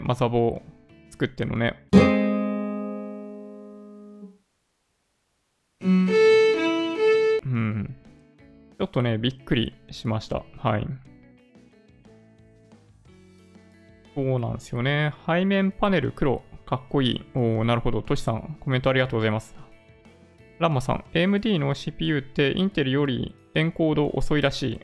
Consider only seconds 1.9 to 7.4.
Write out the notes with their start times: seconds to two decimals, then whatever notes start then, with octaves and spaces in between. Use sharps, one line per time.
1.93 G#3 C4 G#4 C5
5.82 F#3
6.12 A4
6.57 E4
6.99 A4